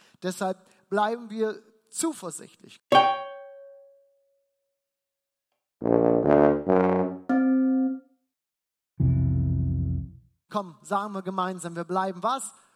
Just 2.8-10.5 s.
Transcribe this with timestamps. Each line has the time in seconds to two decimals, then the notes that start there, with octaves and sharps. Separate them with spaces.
2.92 C#5 G5
5.82 A#1
6.23 D2
6.67 F#2
7.29 C4
9.00 B1 F2 C3 E3